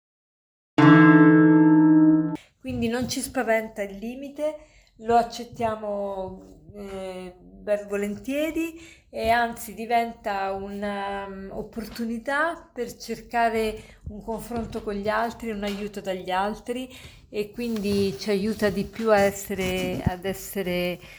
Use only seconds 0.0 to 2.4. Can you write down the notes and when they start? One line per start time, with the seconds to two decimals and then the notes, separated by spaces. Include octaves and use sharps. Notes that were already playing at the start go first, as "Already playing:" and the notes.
0.78 D3 E3 D#4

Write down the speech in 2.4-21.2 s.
Quindi non ci spaventa il limite, lo accettiamo eh, ben volentieri e anzi diventa un'opportunità um, per cercare un confronto con gli altri, un aiuto dagli altri e quindi ci aiuta di più a essere, ad essere